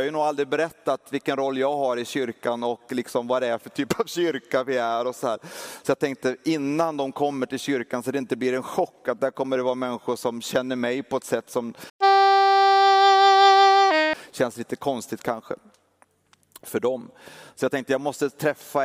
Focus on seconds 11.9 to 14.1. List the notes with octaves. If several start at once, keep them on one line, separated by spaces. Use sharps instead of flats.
G4
D#4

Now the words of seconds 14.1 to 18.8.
känns lite konstigt kanske för dem. Så jag tänkte jag måste träffa